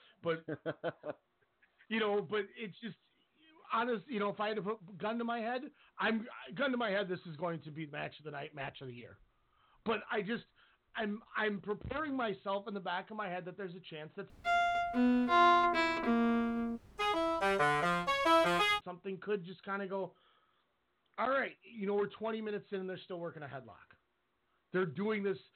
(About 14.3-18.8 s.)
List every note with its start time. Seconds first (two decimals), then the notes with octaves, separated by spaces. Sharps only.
14.45 F5
14.94 B3
15.29 F4
15.75 E4
16.05 A#3
16.98 G#4
17.14 E4
17.41 G3
17.59 D3
17.82 F3
18.07 C#5
18.25 E4
18.44 F3
18.59 G#4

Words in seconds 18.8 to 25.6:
something could just kind of go. All right, you know, we're 20 minutes in and they're still working a headlock. They're doing this